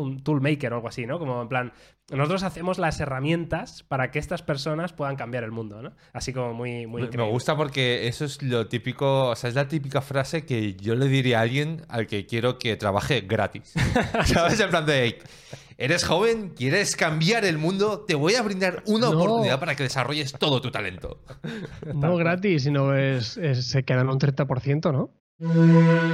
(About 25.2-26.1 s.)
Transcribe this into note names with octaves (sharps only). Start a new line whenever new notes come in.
E3 B4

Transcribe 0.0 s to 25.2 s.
Un toolmaker o algo así, ¿no? Como en plan, nosotros hacemos las herramientas para que estas personas puedan cambiar el mundo, ¿no? Así como muy, muy Me- increíble. Me gusta porque eso es lo típico, o sea, es la típica frase que yo le diría a alguien al que quiero que trabaje gratis. ¿Sabes? En plan de, eres joven, quieres cambiar el mundo, te voy a brindar una No. oportunidad para que desarrolles todo tu talento. No gratis, sino es, es- se quedan un 30%, ¿no?